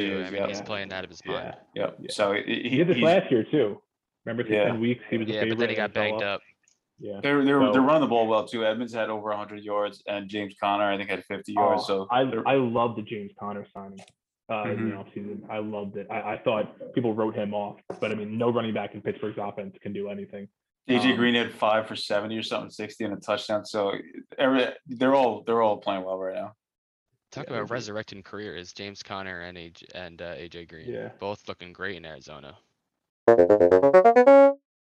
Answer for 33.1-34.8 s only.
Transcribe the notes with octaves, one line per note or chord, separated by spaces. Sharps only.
A#2
F2
G#2
F2
F#2
C#3
F#3
A#3
B3
C#4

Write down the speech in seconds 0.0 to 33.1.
he too. is, I mean, yeah. he's playing out of his mind. yeah, Yep. Yeah. So he, he did this last year too. Remember, for Yeah. ten weeks he was a Yeah, favorite. but then he got banged off. up. Yeah. They're they're So- they're running the ball well too. Edmonds had over 100 yards, and James Conner I think had 50 yards. Oh, so I I love the James Conner signing uh, in the Mhm. offseason. I loved it. I, I thought people wrote him off, but I mean, no running back in Pittsburgh's offense can do anything. AJ um, Green had five for 70 or something, 60 and a touchdown. So every they're all they're all playing well right now. Talk Yeah, about AJ. resurrecting careers. James Conner and AJ and uh, AJ Green. Yeah. Both looking great in Arizona.